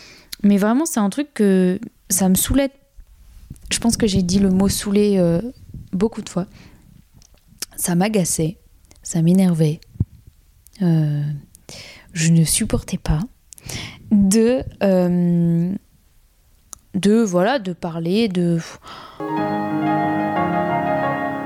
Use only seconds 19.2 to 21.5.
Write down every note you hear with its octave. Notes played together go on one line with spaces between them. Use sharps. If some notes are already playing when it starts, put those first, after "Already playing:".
Already playing: D#3 G#4 C#5
A#5
G#2 D#5 G#5
D#3
F5
D#5 G#5
G#2
D#5 G#5
F2 C#5 F5
D#5 G#5
C#3 F5 A#5
D#5 G#5
D#5
C#3 C#5 F5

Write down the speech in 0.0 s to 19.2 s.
mais vraiment, c'est un truc que ça me saoulait. Je pense que j'ai dit le mot saouler euh, beaucoup de fois. Ça m'agaçait, ça m'énervait. Euh, je ne supportais pas de euh, de voilà de parler de